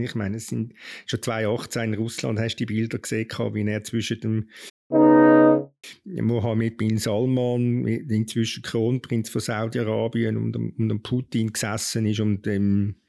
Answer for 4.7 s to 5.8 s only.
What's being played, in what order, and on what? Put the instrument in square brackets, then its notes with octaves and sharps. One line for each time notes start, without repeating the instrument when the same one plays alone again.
[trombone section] C#3 B3 D#4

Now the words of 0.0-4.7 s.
Ich meine, es sind schon 2018 in Russland, hast du die Bilder gesehen, wie er zwischen dem